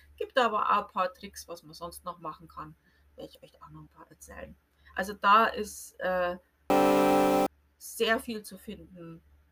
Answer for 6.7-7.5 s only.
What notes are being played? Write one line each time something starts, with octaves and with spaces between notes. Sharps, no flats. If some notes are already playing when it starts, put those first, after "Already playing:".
Already playing: D3 G3 C4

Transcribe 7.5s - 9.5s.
sehr viel zu finden